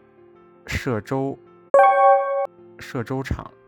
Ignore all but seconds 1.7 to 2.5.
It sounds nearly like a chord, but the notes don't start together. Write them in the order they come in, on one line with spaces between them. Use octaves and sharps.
C#5 G5 C#6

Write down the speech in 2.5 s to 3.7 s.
歙州场